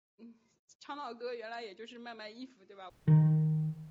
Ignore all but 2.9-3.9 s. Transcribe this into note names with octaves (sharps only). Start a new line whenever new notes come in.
D#3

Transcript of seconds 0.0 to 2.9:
嗯。昌老哥原来也就是卖卖衣服，对吧？